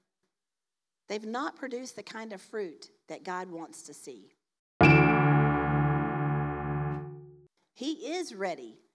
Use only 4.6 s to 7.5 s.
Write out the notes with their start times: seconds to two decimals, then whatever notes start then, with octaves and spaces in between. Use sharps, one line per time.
4.81 D2 E3 D7 E7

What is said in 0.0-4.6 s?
They've not produced the kind of fruit that God wants to see.